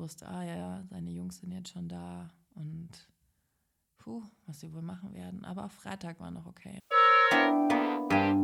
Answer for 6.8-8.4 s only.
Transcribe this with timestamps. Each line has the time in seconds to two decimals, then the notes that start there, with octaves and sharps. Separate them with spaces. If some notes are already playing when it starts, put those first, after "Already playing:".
6.92 A#4 C5 C#5 E6
7.31 B3 D4 E4 G5
7.70 D2 A#3 B3
8.10 G2 C4 D4 G4 A#4 G#5